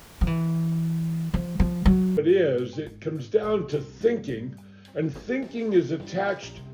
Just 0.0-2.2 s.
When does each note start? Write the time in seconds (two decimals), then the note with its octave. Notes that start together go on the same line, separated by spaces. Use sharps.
0.21 F3
0.27 E3
1.34 F3
1.60 F3
1.86 F#3